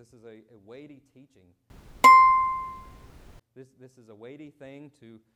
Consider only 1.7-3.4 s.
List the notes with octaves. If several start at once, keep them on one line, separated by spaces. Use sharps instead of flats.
C6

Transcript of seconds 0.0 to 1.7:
This is a, a weighty teaching.